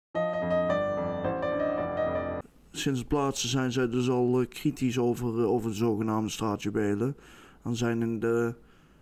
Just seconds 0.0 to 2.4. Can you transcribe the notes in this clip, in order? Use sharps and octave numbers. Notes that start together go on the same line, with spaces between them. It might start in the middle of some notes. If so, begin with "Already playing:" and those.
F3 D#5
D#5
F2
D#5
G1 D5
F2
A1 C5
D5
G2
D#5
F1 D5
D#5
F2
D5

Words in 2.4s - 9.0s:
Sinds het plaatsen zijn zij dus al kritisch over, over de zogenaamde straatjuwelen. Dan zijn in de